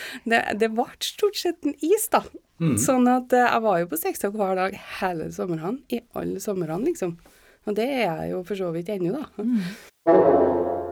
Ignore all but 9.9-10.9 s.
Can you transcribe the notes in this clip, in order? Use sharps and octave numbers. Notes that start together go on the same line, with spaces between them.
E3
F#2
G#2
C#3
F2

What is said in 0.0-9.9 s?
Det, det ble stort sett en is, da. Mm. Sånn at eh, jeg var jo på Stekstad hver dag hele sommeren. I alle somrene, liksom. Og det er jeg jo for så vidt ennå, da.